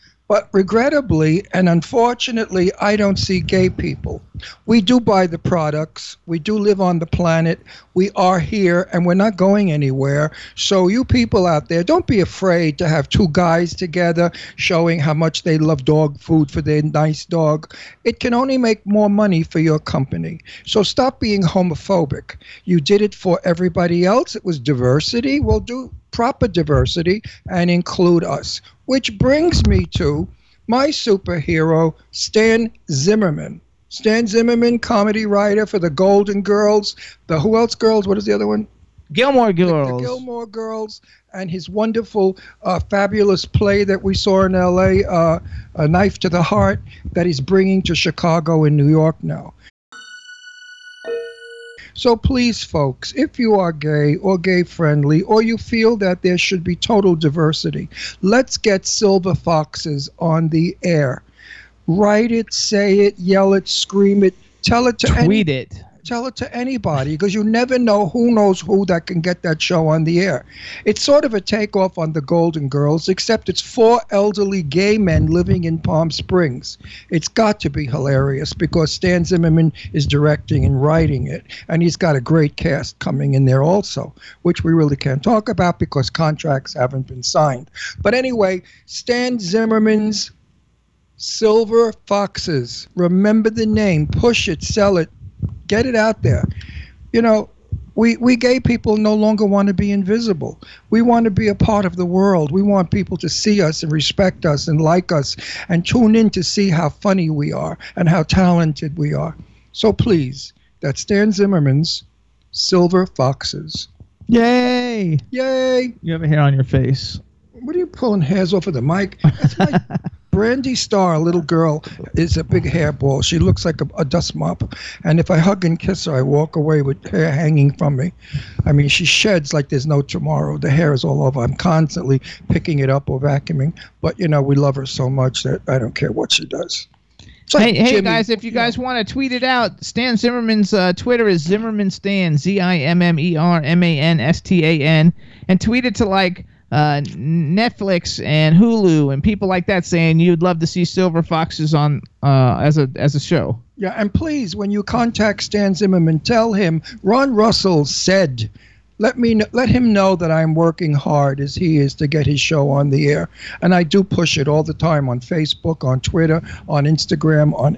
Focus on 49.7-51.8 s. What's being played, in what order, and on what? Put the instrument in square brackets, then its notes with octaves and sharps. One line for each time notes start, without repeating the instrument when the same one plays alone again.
[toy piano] E6 [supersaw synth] F#6
[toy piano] A#4 E5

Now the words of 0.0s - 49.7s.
But regrettably and unfortunately, I don't see gay people. We do buy the products. We do live on the planet. We are here and we're not going anywhere. So, you people out there, don't be afraid to have two guys together showing how much they love dog food for their nice dog. It can only make more money for your company. So, stop being homophobic. You did it for everybody else, it was diversity. Well, do proper diversity and include us. Which brings me to my superhero, Stan Zimmerman. Stan Zimmerman, comedy writer for the Golden Girls, the Who Else Girls? What is the other one? Gilmore The Girls. Gilmore Girls, and his wonderful, uh, fabulous play that we saw in L.A., uh, A Knife to the Heart, that he's bringing to Chicago and New York now.